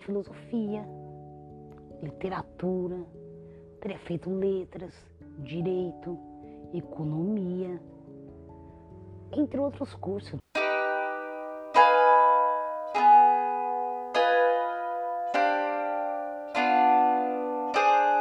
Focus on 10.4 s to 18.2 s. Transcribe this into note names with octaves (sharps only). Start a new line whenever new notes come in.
D#4 G4 B4
D#4 B4 F5 G#5
B3 D#4 G#4
F4 B4 D#5 G#5
D4 G4 C5 F5
B3 D4 F4
D4 G#4 C5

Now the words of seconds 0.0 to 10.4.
filosofia, literatura, teria feito letras, direito, economia, entre outros cursos,